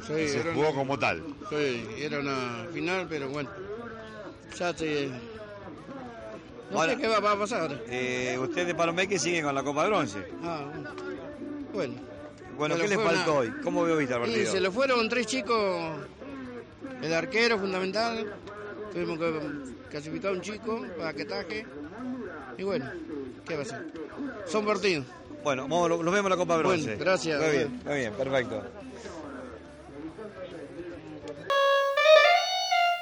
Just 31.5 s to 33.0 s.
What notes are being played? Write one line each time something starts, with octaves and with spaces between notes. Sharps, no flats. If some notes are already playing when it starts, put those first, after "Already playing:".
Already playing: C#5
D5
D#5
D5
F5
F#5
F5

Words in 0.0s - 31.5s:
Sí, se jugó una- como tal. Sí, era una final, pero bueno. Ya se. No Ahora- sé qué va, va a pasar ahora. Eh, usted de Palomeque sigue con la Copa de Bronce. Ah, bueno. Bueno, ¿qué le faltó una- hoy? ¿Cómo vio viste el Y partido? se le fueron tres chicos. El arquero fundamental. Tuvimos que clasificar a un chico para que taje. Y bueno, ¿qué va a ser? Son partidos. Bueno, vamos, lo- nos vemos en la Copa Bueno, Bronce. gracias. Muy bien, muy bien, perfecto.